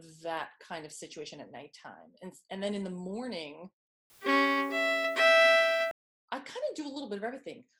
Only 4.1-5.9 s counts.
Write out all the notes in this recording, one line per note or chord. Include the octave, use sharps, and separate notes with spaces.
C#4 G4
E5
E5 G5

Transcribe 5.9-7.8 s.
I kind of do a little bit of everything.